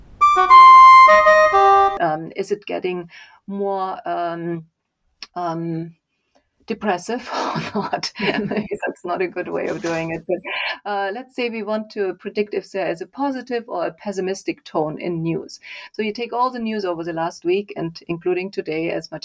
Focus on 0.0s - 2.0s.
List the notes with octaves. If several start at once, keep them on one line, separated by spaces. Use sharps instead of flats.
D6
F#4
C6
D#5
D#5
G4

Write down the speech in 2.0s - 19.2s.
Um, is it getting more um, um depressive or not. That's not a good way of doing it. But uh, let's say we want to predict if there is a positive or a pessimistic tone in news. So you take all the news over the last week and including today, as much